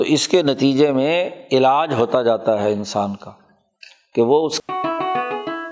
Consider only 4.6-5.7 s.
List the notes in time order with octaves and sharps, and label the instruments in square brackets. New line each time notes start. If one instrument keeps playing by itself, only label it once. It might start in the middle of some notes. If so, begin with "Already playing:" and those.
[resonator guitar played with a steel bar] F#4
E4
F#4
B3
G#4
E4